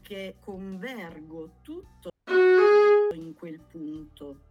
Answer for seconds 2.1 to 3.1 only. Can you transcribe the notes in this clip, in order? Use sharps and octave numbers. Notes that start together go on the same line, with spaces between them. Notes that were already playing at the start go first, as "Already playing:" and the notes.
F#4
G#4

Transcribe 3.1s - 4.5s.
in quel punto